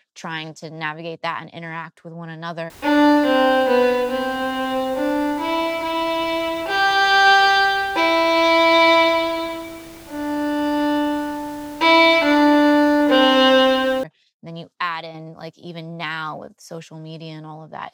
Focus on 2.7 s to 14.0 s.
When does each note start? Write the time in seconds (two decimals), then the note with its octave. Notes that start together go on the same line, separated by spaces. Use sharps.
2.82 D4
3.25 C4
3.68 B3
4.10 C4
4.96 D4
5.39 E4
5.82 E4
6.67 G4
7.96 E4
10.10 D4
11.81 E4
12.23 D4
13.09 C4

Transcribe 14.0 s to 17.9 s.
And then you add in, like, even now with social media and all of that,